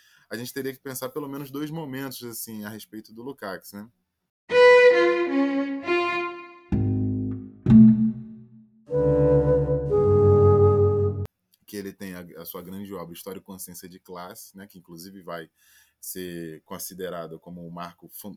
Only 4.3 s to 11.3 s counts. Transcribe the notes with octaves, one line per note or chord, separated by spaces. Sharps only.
B4
F4
C#4
F4
G#1
B2 A3
C#2 D3 B4
F#1 G2 G#4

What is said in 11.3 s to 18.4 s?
Que ele tem a, a sua grande obra História e Consciência de Classe, né? Que inclusive vai ser considerada como o um marco